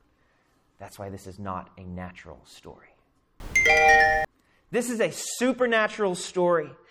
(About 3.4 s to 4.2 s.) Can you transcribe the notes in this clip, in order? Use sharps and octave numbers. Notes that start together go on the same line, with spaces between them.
C7
A#4 D#5 G5 B6
B6
A#6
A6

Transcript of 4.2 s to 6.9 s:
This is a supernatural story